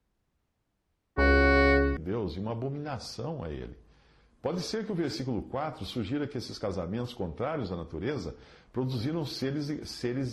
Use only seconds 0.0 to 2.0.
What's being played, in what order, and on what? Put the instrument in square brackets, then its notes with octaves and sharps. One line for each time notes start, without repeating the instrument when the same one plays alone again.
[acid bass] C#2 [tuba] C#3 [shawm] F#4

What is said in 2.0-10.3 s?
Deus e uma abominação a ele. Pode ser que o versículo 4 sugira que esses casamentos contrários à natureza produziram seres, seres